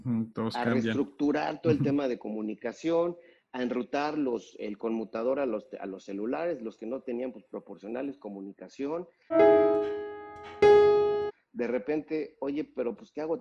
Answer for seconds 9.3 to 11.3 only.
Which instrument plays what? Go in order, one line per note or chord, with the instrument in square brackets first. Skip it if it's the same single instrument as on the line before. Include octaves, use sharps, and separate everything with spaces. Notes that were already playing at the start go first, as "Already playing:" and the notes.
Already playing: [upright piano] D#4 E4
G#4
G#4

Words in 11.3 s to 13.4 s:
De repente, oye, pero pues ¿qué hago?